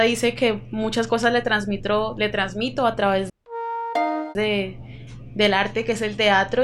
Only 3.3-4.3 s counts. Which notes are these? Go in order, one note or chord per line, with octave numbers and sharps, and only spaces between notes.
A#4
D#4 F5